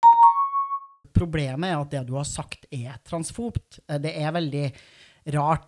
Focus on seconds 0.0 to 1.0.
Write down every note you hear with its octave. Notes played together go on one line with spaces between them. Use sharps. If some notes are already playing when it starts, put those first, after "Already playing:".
A#5
A#5
C#6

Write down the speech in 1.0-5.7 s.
Problemet er at det du har sagt er transfobt. Eh, Det er veldig rart.